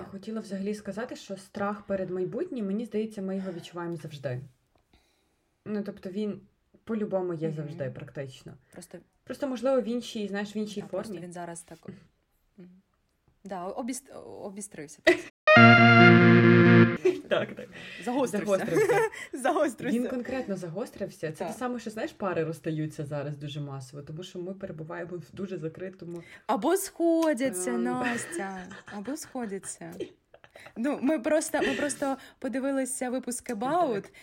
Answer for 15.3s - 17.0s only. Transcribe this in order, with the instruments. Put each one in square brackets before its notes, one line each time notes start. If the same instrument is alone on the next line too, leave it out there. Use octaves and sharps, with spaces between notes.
[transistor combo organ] D#5
A#2 F5
A#2
F3
A#2
F3
A#2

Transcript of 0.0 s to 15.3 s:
Хотіла взагалі сказати, що страх перед майбутнім, мені здається, ми його відчуваємо завжди. Ну тобто він по-любому є завжди, mm-hmm. практично. Просто Просто можливо в іншій, знаєш, в іншій так, формі. Просто він зараз так. Да, обіст... обістрився.